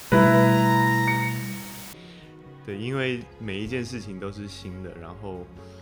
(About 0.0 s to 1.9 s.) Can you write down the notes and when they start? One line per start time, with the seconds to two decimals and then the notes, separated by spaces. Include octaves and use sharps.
0.12 B2 G3 A3 E4 B4 A#5
1.08 C#7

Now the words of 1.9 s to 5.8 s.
对，因为每一件事情都是新的，然后。